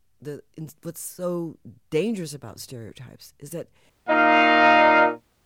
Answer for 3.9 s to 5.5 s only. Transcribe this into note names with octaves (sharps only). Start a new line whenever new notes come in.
A#2 D#4 F5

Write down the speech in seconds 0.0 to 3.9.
the in, what's so dangerous about stereotypes is that